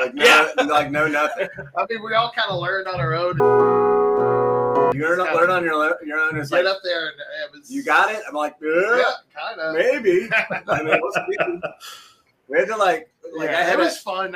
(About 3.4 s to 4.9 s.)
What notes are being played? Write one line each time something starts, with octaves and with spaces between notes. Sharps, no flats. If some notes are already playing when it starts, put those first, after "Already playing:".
Already playing: B2 B3 D#4 G#4 B4
F#3 C#4
B2 F#3 C#4
C#3 F#3 B4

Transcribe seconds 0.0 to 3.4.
like no, Yeah. like no nothing. I mean, we all kind of learned on our own.